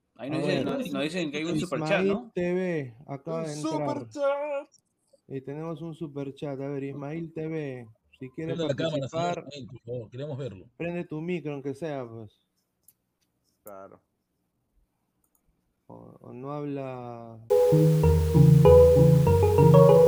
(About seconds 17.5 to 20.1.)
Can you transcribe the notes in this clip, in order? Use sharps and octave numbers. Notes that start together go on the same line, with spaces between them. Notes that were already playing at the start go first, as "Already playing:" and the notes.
Already playing: G#4 B4
D#3
E2 A#4
C#3 E3
E2 G#4 B4
C#3 E3
F#2 A#4
G#4
C#3 E3 A#4
A#4 C#5
G#4 B4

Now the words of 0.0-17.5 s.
Ahí nos dicen, ver. nos, nos dicen que hay un superchat, ¿no? TV acaba de entrar. Superchat. Y tenemos un superchat. A ver, Ismael TV, si quiere Prende la cámara, participar, señor Ismael, por favor, queremos verlo. prende tu micro, aunque sea, pues. Claro. O, o no habla.